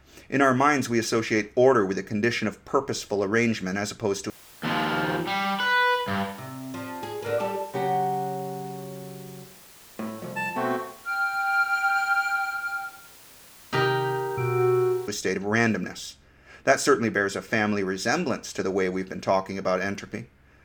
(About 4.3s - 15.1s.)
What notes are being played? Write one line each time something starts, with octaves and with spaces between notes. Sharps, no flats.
D#2 F3
G3
B4
G2
C3
F3
G#4
D3 A#3 B4
G3 G4 A4
C#3 F#3 G4 F#5
A2
C2 F2
A5
B2 A3 C4 F#4
G5 F6
C3 D#3 D#4 G4 A#4
B2 F#4 E6 D7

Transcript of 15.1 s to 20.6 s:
a state of randomness. That certainly bears a family resemblance to the way we've been talking about entropy.